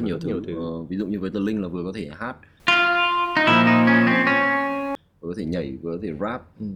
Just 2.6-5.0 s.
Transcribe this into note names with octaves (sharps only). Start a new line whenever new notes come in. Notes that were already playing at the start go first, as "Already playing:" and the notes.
F4
D#4
A#2 F3 E4
D#4
C#4
C4
C#4